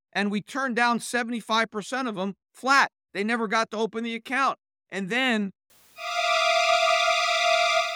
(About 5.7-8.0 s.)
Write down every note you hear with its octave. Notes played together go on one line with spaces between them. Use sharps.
E5 F5 D6 D#6